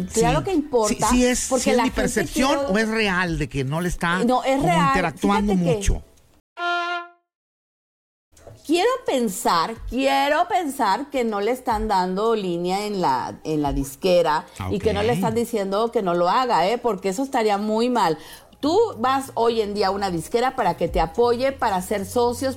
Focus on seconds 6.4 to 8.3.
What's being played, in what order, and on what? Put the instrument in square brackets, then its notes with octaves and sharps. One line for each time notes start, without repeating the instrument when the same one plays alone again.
[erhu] F4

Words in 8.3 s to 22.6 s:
quiero pensar, quiero pensar que no le están dando línea en la, en la disquera y que no le están diciendo que no lo haga, ¿eh? porque eso estaría muy mal. Tú vas hoy en día a una disquera para que te apoye, para ser socios,